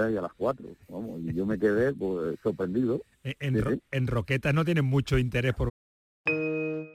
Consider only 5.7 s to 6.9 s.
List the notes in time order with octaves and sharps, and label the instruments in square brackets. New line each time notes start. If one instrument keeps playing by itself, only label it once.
[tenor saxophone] D#3 [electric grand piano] D#7